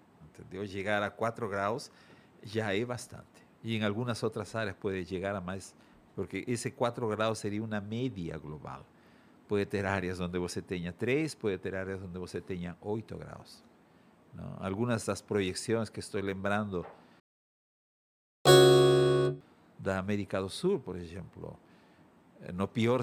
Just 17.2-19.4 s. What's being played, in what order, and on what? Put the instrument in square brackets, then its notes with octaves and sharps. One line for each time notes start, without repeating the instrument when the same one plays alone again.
[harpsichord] C#2 F#4 C#5